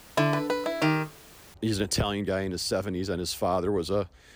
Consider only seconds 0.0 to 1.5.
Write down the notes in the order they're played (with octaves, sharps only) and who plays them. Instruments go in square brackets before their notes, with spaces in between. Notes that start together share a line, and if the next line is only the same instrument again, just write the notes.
[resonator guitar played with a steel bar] D3 [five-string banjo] E4
[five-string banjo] B4
B4
E4
[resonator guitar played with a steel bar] D#3 [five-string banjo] G4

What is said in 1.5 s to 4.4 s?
he's an Italian guy in his 70s, and his father was a